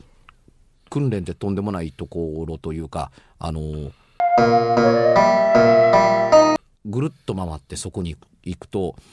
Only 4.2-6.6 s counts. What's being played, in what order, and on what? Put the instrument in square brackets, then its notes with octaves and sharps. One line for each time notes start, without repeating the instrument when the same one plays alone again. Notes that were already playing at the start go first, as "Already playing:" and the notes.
Already playing: [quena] F5
[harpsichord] A#2
A#2
[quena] C#5
D5
D#5
[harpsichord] G3 [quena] E5
[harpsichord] A#2
G3
D#4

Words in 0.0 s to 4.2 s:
訓練でとんでもないところというか、あの、